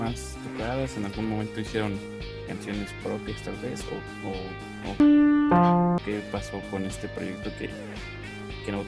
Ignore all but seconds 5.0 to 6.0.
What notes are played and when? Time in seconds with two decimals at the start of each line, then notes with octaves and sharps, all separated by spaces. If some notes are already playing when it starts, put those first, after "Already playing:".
Already playing: D4
5.51 F3